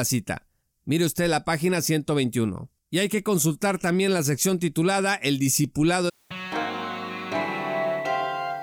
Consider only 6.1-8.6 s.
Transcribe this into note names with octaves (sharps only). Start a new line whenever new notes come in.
F#3
G#2 A#3 C4 D#4 F#5
D3 E3 G3 C4 E5
G4 C5 F5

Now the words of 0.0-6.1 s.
cita. Mire usted la página 121. Y hay que consultar también la sección titulada El discipulado